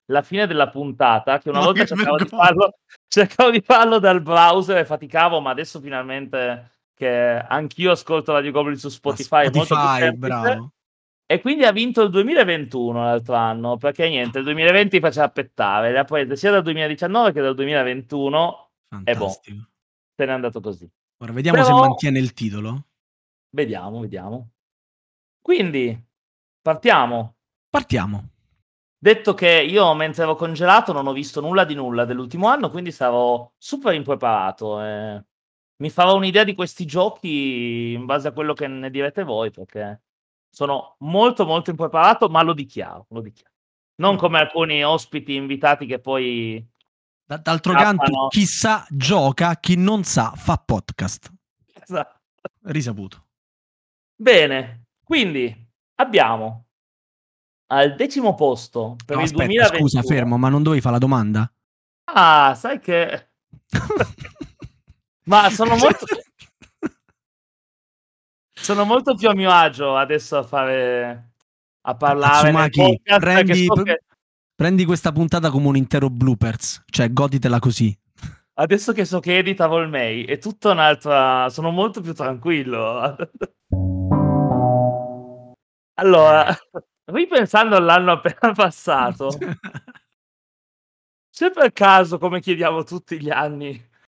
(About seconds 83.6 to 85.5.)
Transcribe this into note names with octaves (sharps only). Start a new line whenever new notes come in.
F#2
D3 G3 C4
B2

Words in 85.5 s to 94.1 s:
allora ripensando all'anno appena passato se per caso come chiediamo tutti gli anni